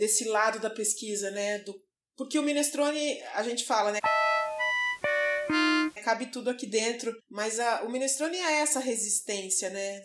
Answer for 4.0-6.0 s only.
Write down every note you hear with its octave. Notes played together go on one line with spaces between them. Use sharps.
D#5 E5 A5
B5
F#4 D5
D#4 F4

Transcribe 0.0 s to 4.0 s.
desse lado da pesquisa, né? Do porque o minestrone, a gente fala, né?